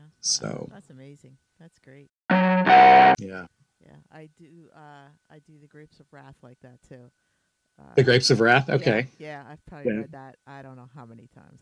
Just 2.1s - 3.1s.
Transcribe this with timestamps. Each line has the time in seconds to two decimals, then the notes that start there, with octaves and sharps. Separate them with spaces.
2.31 F#3
2.66 C2 F#5